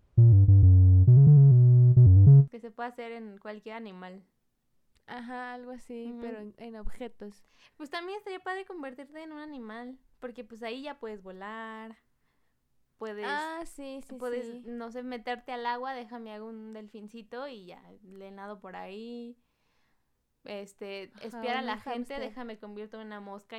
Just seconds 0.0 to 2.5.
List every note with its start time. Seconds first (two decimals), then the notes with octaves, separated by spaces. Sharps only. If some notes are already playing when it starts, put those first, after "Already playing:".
0.17 A#2
0.32 G2
0.48 G2
0.63 F#2
1.07 B2
1.17 C#3
1.27 D3
1.37 C#3
1.51 B2
1.96 B2
2.06 F#2
2.16 G2
2.26 C#3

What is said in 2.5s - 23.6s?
que se puede hacer en cualquier animal. Ajá, algo así, pero en, en objetos. Pues también estaría padre convertirte en un animal, porque pues ahí ya puedes volar, puedes, ah, sí, sí, puedes, sí. no sé, meterte al agua, déjame hago un delfincito y ya le nado por ahí. este, Ajá, espiar a la gente, déjame convierto en una mosca